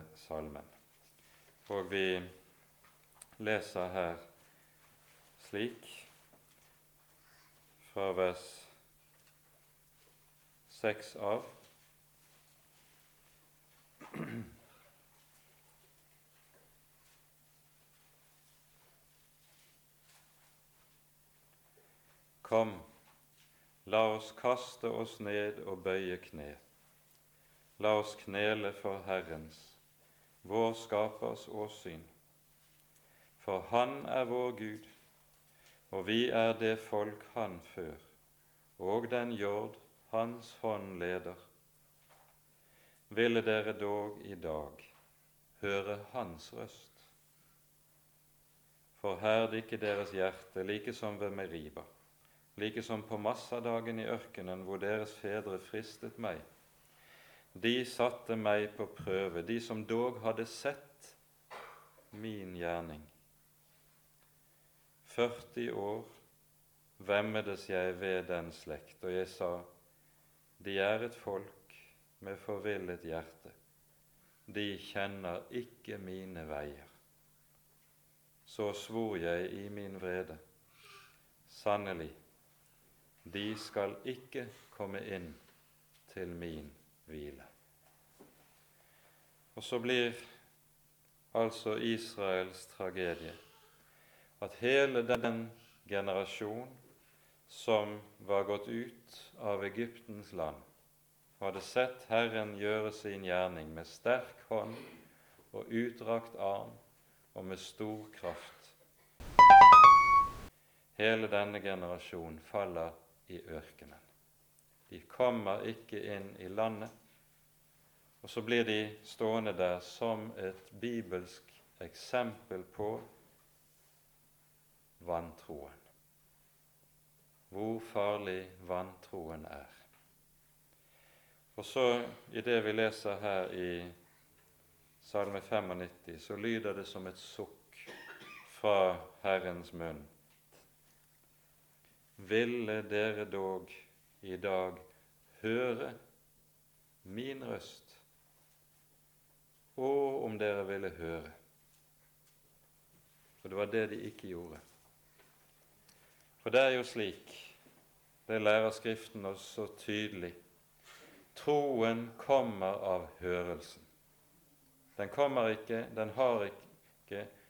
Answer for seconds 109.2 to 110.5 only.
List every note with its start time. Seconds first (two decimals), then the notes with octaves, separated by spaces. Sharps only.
109.39 B5
109.50 G5
109.61 B5
109.73 D#6
109.84 C#6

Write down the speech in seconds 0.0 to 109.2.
salmen, og vi leser her slik fra vers 6 av. Kom, la oss kaste oss ned og bøye kne. La oss knele for Herrens, vår Skapers åsyn. For Han er vår Gud, og vi er det folk Han før, og den jord hans hånd leder. Ville dere dog i dag høre Hans røst? Forherd ikke deres hjerte, like som ved Meriba, like som på massadagen i ørkenen hvor deres fedre fristet meg. De satte meg på prøve, de som dog hadde sett min gjerning. 40 år vemmedes jeg ved den slekt, og jeg sa:" De er et folk med forvillet hjerte. De kjenner ikke mine veier. Så svor jeg i min vrede. Sannelig, de skal ikke komme inn til min hvile. Og så blir altså Israels tragedie at hele den generasjon som var gått ut av Egyptens land hadde sett Herren gjøre sin gjerning med sterk hånd og utdrakt arm og med stor kraft.